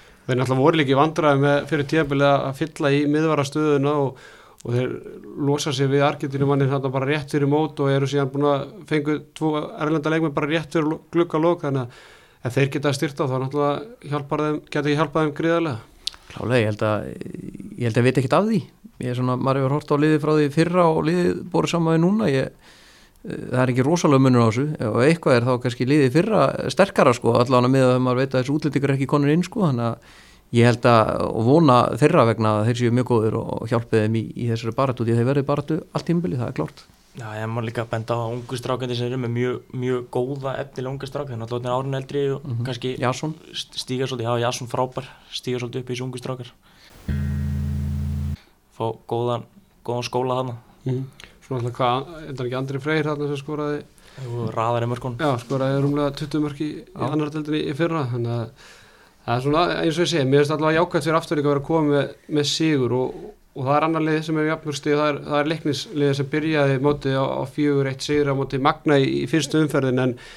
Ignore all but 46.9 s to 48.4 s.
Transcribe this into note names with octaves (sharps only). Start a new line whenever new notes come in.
E2 C#3 G#3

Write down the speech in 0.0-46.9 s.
Þeir náttúrulega voru líki vandraði fyrir tíabilið að fylla í miðvarastöðuna og, og þeir losa sig við Argentínum manni þetta bara rétt fyrir mót og eru síðan búin að fengu tvo erlenda leikmenn bara rétt fyrir glukkalók þannig að ef þeir geta styrta þá náttúrulega geta ekki hjálpað þeim gríðarlega Klálega, ég held að ég held að veit ekkert af því. Ég er svona, maður hefur hort á liði frá því fyrra og liði bórið saman við núna. Ég, eh, það er ekki rosalega munur á þessu. Og eitthvað er þá kannski liði fyrra sterkara sko, allavega með að maður veit að þessu útlendingar er ekki konur inn sko, þannig að ég held að, og vona þeirra vegna að þeir séu mjög góður og hjálpið þeim í, í þessari baratu, því þeir verði baratu allt tímbili, það er klart Já, ég má líka benda á ungustrákandi sem eru með mjög, mjög góða efnilega ungustrákandi þannig að er árun eldri og mm -hmm. kannski Jasson. stíga svolítið, já Jasson frábær stíga svolítið upp í þessu ungustrákar